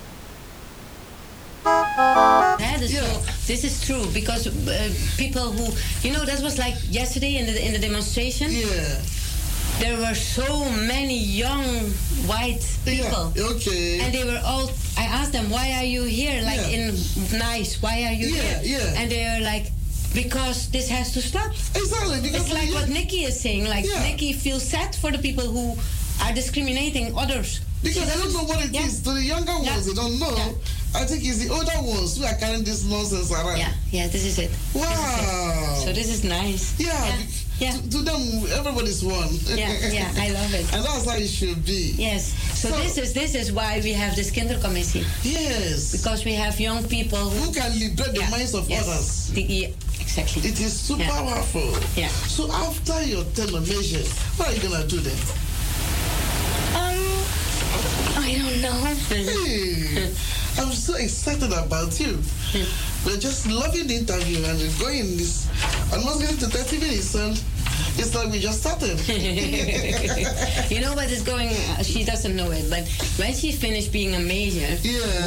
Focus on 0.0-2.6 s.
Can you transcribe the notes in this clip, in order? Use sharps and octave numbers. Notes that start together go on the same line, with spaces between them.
E4 G#4
G#5
C4 G#5
A3 C4 E4 D6
F#4 G#4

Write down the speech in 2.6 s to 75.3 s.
So yeah. this is true because uh, people who you know that was like yesterday in the in the demonstration. Yeah. There were so many young white people. Yeah. Okay. And they were all. I asked them, "Why are you here? Like Yeah. in nice? Why are you Yeah, here?" yeah. And they were like, "Because this has to stop." exactly. Because It's like what Nikki is saying. Like Yeah. Nikki feels sad for the people who are discriminating others. Because I don't know what it is. Yeah. To the younger ones, Yeah. they don't know. Yeah. I think it's the older ones who are carrying this nonsense around. Yeah, yeah, this is it. Wow. So this is nice. yeah. yeah, To, to them, everybody's one. yeah, yeah, I love it. and that's how it should be. Yes. So, So- this is this is why we have this kindercommissie Yes. because we have young people who who can liberate the minds of Yes. others. The- yeah, exactly. It is so powerful. Yeah. So after your term measures, what are you gonna do then? I don't know. Hey, I'm so excited about you. Hmm. We're just loving the interview and we're going this almost getting to 30 minutes and it's like we just started. you know what is going she doesn't know it but when she finished being a major Yeah.